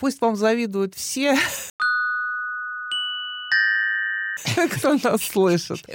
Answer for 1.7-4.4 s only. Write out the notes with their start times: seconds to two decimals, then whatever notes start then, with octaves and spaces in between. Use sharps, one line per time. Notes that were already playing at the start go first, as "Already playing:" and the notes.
1.80 D#6 F#6
2.92 F#7
3.52 G6 A6 A#6